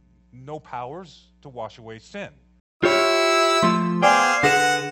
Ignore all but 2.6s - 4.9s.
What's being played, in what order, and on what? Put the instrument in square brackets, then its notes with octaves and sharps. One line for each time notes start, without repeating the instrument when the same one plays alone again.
[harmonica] E4 E6 [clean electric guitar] F4 G4 C#5
[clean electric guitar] F3 A3 F4 [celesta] C6
[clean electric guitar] B3 G5 [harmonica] G#4 C5 F5 [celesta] D5 G#5 D6
[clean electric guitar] D3 G#4 B4 [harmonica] F#5 [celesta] A#6 E7